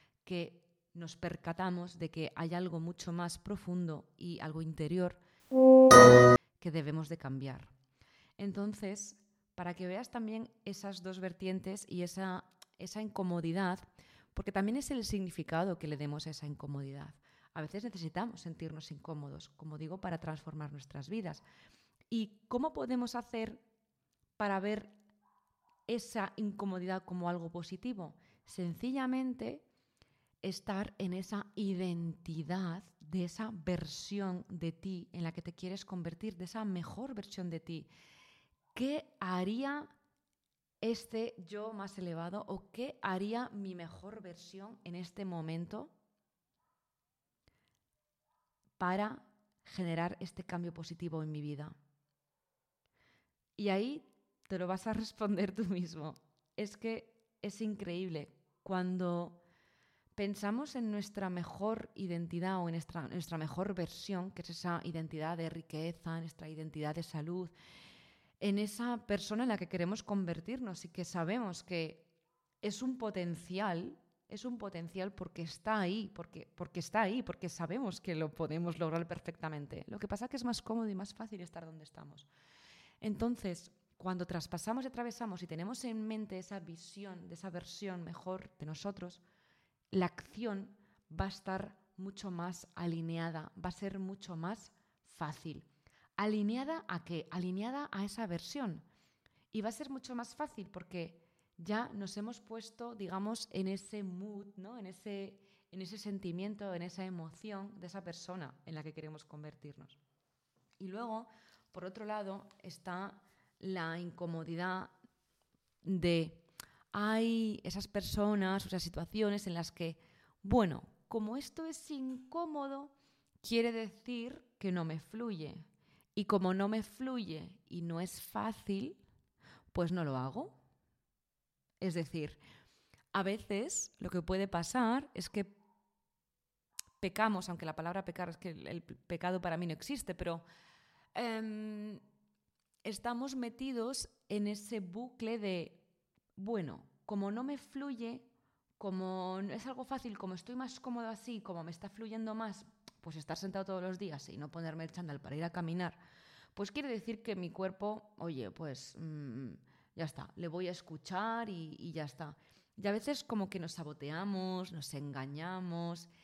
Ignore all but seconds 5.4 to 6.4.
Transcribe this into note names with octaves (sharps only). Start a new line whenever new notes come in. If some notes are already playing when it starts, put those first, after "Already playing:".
C4
B2 B4 D#5 A#6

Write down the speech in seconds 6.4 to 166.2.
que debemos de cambiar. Entonces, para que veas también esas dos vertientes y esa, esa incomodidad, porque también es el significado que le demos a esa incomodidad. A veces necesitamos sentirnos incómodos, como digo, para transformar nuestras vidas. ¿Y cómo podemos hacer para ver esa incomodidad como algo positivo? Sencillamente estar en esa identidad de esa versión de ti en la que te quieres convertir, de esa mejor versión de ti. ¿Qué haría este yo más elevado o qué haría mi mejor versión en este momento para generar este cambio positivo en mi vida? Y ahí te lo vas a responder tú mismo. Es que es increíble cuando pensamos en nuestra mejor identidad o en nuestra, nuestra, mejor versión, que es esa identidad de riqueza, nuestra identidad de salud, en esa persona en la que queremos convertirnos y que sabemos que es un potencial es un potencial porque está ahí, porque, porque está ahí, porque sabemos que lo podemos lograr perfectamente. Lo que pasa es que es más cómodo y más fácil estar donde estamos. Entonces, cuando traspasamos y atravesamos y tenemos en mente esa visión, de esa versión mejor de nosotros, la acción va a estar mucho más alineada, va a ser mucho más fácil. ¿Alineada a qué? Alineada a esa versión. Y va a ser mucho más fácil porque ya nos hemos puesto, digamos, en ese mood, ¿no? en, ese, en ese sentimiento, en esa emoción de esa persona en la que queremos convertirnos. Y luego, por otro lado, está la incomodidad de hay esas personas, esas situaciones en las que, bueno, como esto es incómodo, quiere decir que no me fluye. Y como no me fluye y no es fácil, pues no lo hago. Es decir, a veces lo que puede pasar es que pecamos, aunque la palabra pecar es que el pecado para mí no existe, pero em, estamos metidos en ese bucle de, bueno, como no me fluye, como es algo fácil, como estoy más cómodo así, como me está fluyendo más, pues estar sentado todos los días y no ponerme el chándal para ir a caminar, pues quiere decir que mi cuerpo, oye, pues mm, ya está, le voy a escuchar y, y ya está. Y a veces como que nos saboteamos, nos engañamos,